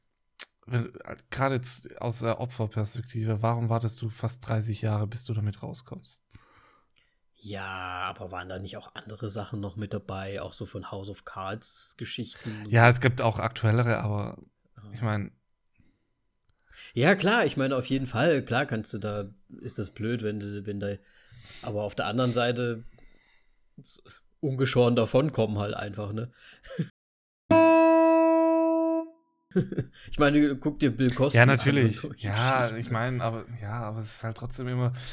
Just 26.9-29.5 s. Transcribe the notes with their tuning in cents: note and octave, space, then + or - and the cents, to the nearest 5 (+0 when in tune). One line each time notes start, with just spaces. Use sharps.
E4 -20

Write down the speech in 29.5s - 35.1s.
ich meine, guck dir Bill Cosby ja, an natürlich. so. Ja, ich meine, aber ja, aber es ist halt trotzdem immer,